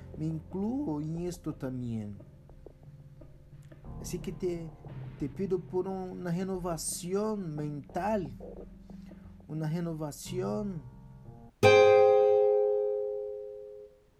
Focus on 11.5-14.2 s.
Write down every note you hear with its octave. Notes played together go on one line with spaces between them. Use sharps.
G#4 C5 G5